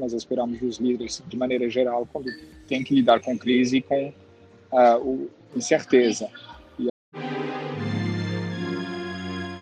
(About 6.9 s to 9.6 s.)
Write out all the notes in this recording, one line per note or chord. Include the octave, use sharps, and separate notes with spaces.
D3 D#3 B3 C4 G4 G#4
G#2 F3 A#3 A6 C7
F#2 F4 G#6